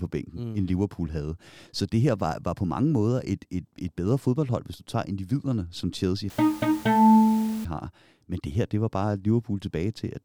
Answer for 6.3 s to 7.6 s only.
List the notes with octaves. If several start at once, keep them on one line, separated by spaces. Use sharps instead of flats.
D#4
D#4
A3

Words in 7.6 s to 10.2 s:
har. Men det her, det var bare Liverpool tilbage til, at